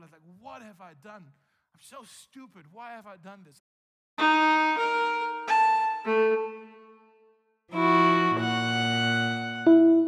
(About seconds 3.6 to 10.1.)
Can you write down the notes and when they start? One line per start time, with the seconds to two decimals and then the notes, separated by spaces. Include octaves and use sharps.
4.18 D#4
4.78 A#4
5.48 A5
6.05 A3
7.73 F3 E4 F#4
8.36 A#2 F#5
9.67 E4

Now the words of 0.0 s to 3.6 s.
It's like, what have I done? I'm so stupid. Why have I done this?